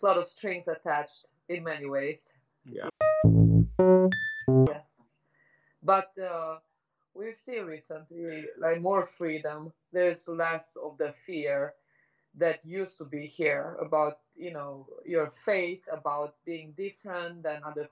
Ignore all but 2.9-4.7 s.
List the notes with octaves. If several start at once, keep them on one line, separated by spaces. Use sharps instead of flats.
D#5
A1
F#3
A6
C3